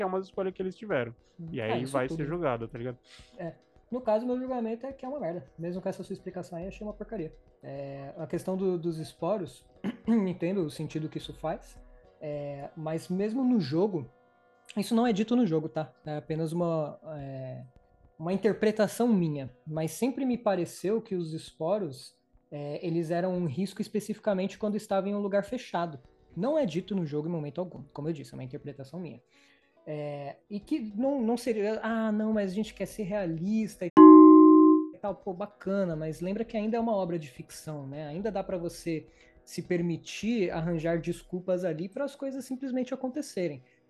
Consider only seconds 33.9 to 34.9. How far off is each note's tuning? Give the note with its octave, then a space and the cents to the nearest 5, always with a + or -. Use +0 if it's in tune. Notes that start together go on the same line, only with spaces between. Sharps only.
D#4 +0 F#4 +0 C6 +0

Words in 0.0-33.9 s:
é uma escolha que eles tiveram. E aí É, vai tudo. ser julgado, tá ligado? No caso, meu julgamento é que é uma merda. Mesmo com essa sua explicação aí, achei uma porcaria. É, a questão do- dos esporos, entendo o sentido que isso faz, é, mas mesmo no jogo, isso não é dito no jogo, tá? É apenas uma, é, uma interpretação minha. Mas sempre me pareceu que os esporos, é, eles eram um risco especificamente quando estavam em um lugar fechado. Não é dito no jogo em momento algum, como eu disse, é uma interpretação minha. É, e que não, não seria, ah, não, mas a gente quer ser realista e